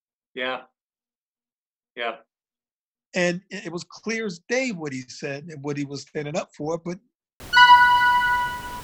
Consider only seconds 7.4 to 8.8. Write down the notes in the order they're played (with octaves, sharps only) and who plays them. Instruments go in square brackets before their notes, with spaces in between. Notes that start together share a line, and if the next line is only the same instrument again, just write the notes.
[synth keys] B5 F#6